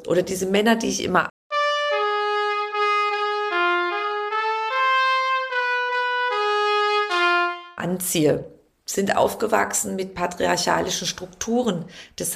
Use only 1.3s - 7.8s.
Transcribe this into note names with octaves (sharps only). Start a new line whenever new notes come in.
D5
G#4
G#4
G#4
F4
G#4
A4
C5
B4
B4
G#4
F4